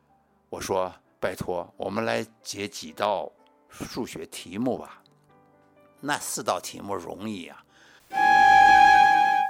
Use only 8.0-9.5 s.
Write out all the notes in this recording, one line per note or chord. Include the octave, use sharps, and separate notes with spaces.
G5 G#5